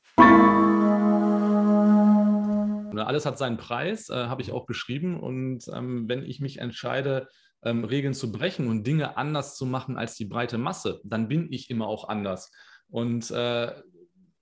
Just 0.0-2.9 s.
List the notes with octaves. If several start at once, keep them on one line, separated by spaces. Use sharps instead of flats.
G#3 A#3 E4 B5 C#6 A6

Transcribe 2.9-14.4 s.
Ne? Alles hat seinen Preis, äh, habe ich auch geschrieben. Und ähm, wenn ich mich entscheide, ähm, Regeln zu brechen und Dinge anders zu machen als die breite Masse, dann bin ich immer auch anders. Und äh,